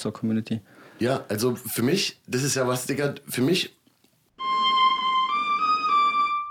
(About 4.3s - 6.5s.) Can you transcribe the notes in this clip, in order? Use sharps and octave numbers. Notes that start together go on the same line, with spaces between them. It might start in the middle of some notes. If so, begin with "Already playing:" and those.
C6
C6
D6
D#6
D6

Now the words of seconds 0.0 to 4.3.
der Community. Ja, also für mich, das ist ja was, Digga, für mich